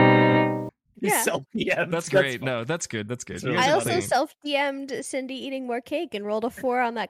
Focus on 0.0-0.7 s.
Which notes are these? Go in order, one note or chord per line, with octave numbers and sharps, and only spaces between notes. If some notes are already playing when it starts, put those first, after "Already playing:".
Already playing: B2 G3 C4 D#4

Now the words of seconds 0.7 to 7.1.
You Yeah. self PM. That's great. No, that's good. That's good. So- I also self DM'd Cindy eating more cake and rolled a four on that